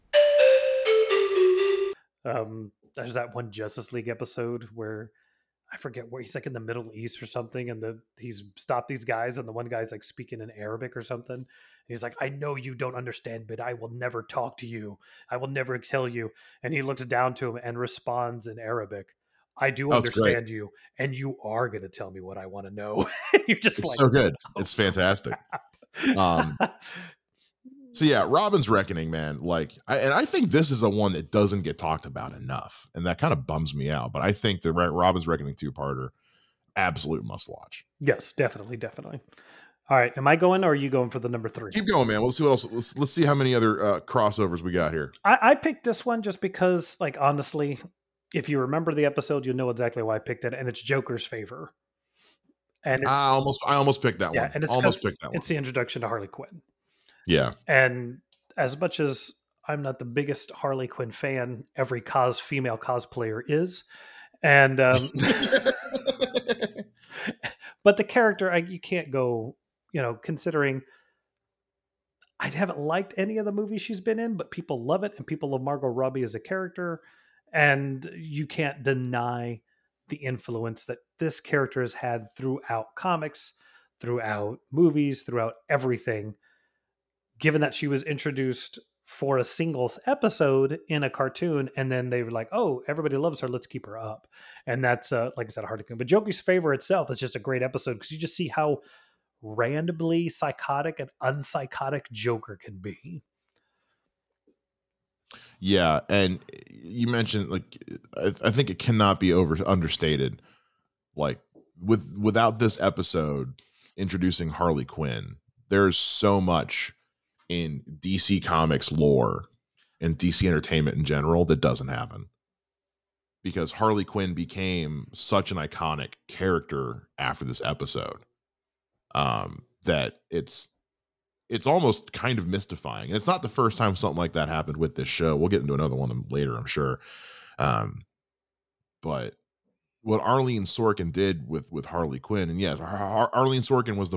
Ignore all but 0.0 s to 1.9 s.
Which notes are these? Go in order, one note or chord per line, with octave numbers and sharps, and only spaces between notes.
D5
C5
A4
G4
F#4
G4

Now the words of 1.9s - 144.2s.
Um, there's that one Justice League episode where I forget where he's like in the Middle East or something, and the he's stopped these guys, and the one guy's like speaking in Arabic or something. he's like, "I know you don't understand, but I will never talk to you. I will never tell you." And he looks down to him and responds in Arabic. I do oh, understand you, and you are going to tell me what I want to know. You're just it's like, so good. Oh, it's fantastic. um, so yeah, Robin's Reckoning, man. Like, I, and I think this is a one that doesn't get talked about enough, and that kind of bums me out. But I think the right Robin's Reckoning two parter, absolute must watch. Yes, definitely, definitely. All right, am I going or are you going for the number three? Keep going, man. Let's see what else. Let's let's see how many other uh, crossovers we got here. I, I picked this one just because, like, honestly, if you remember the episode, you'll know exactly why I picked it, and it's Joker's favor. And I almost I almost picked that yeah, one. And it's almost picked that one. It's the introduction to Harley Quinn. Yeah. And as much as I'm not the biggest Harley Quinn fan, every cos female cosplayer is. And um but the character I, you can't go, you know, considering I haven't liked any of the movies she's been in, but people love it and people love Margot Robbie as a character and you can't deny the influence that this character has had throughout comics, throughout movies, throughout everything given that she was introduced for a single episode in a cartoon and then they were like oh everybody loves her let's keep her up. And that's uh, like i said hard to come but joker's favor itself is just a great episode because you just see how randomly psychotic and unpsychotic joker can be. Yeah and you mentioned like I, I think it cannot be over understated like with without this episode introducing harley quinn there's so much in DC Comics lore and DC Entertainment in general that doesn't happen. Because Harley Quinn became such an iconic character after this episode um, that it's it's almost kind of mystifying. And it's not the first time something like that happened with this show. We'll get into another one later, I'm sure. Um, but what Arleen Sorkin did with with Harley Quinn, and yes, Ar- Arleen Sorkin was the